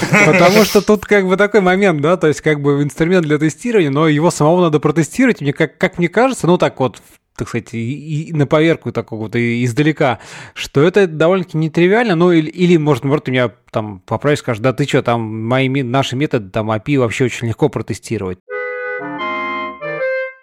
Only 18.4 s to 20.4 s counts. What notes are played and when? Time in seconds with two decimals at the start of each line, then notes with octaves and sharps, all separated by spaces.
18.50 G#4 B4
19.00 C#3 F3 D4
19.19 C#2 C4 C#4 D#5 C6
19.81 D#3 E4 A4 C5 D5
19.99 C5